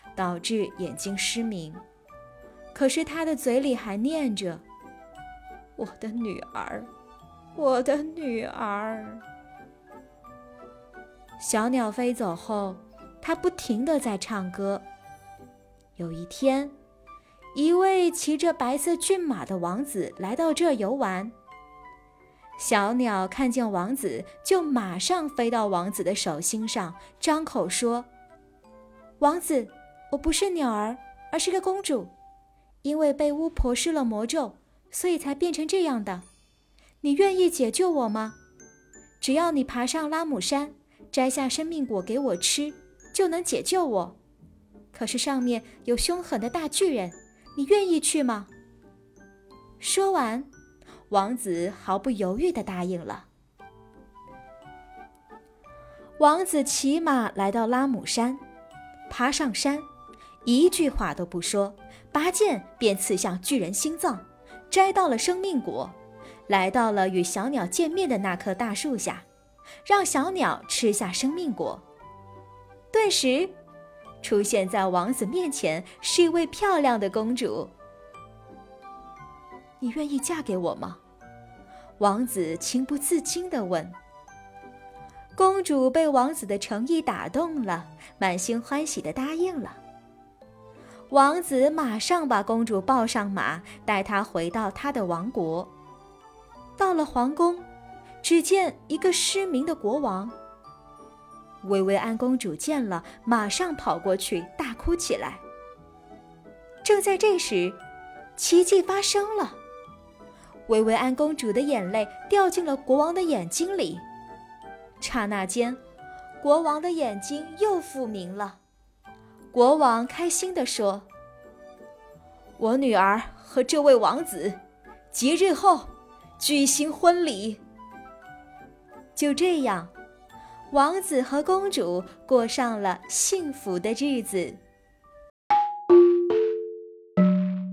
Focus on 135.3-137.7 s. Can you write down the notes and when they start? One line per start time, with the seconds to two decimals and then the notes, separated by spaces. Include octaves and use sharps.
135.50 G#5
135.90 F4
136.30 A4
137.17 F#3